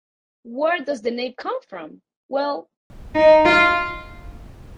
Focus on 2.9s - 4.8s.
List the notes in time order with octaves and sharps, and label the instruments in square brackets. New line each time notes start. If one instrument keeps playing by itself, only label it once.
[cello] D#4
F4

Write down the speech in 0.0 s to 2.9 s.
where does the name come from? Well,